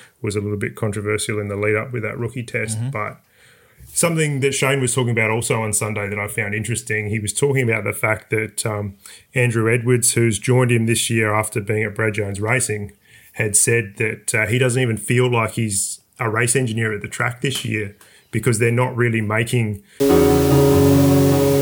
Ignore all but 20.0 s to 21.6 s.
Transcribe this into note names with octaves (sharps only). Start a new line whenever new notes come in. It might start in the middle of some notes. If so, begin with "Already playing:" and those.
Already playing: C#3 C#4
E2 D#4 F#4
E2
C#3 D#4
F#2
G#1
F#3
C#3 D#4 F#4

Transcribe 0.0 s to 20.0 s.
was a little bit controversial in the lead up with that rookie test, mm-hmm. but. Something that Shane was talking about also on Sunday that I found interesting. He was talking about the fact that um, Andrew Edwards, who's joined him this year after being at Brad Jones Racing, had said that uh, he doesn't even feel like he's a race engineer at the track this year because they're not really making